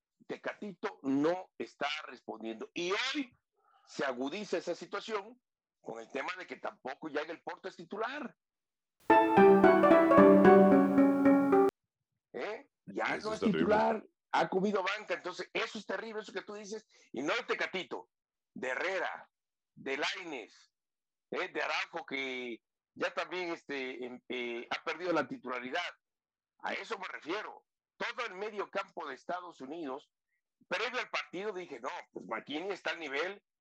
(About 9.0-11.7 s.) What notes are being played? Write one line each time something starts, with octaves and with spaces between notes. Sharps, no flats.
E4 A4 A5
G3 G4 G5
E4 F#4 F#5
D5
E4 E5
C#5
G3 D4 D5
G3 F#4 F#5
C#4
C#4
C#4
G4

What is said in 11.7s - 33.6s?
¿Eh? Ya no es titular, ha comido banca. Entonces, eso es terrible, eso que tú dices. Y no el Tecatito, de Herrera, de Laines, ¿eh? de Araujo, que ya también este, em, eh, ha perdido la titularidad. A eso me refiero. Todo el medio campo de Estados Unidos previo al partido dije, no, pues McKinney está al nivel